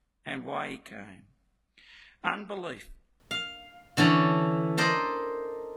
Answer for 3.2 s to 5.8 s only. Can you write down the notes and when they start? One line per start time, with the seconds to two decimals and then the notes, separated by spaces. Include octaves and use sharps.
3.31 F5
3.97 D3 E3 C#4 A4 D5
4.77 A4 A#4 C5 D5 D#5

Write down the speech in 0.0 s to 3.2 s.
and why he came. Unbelief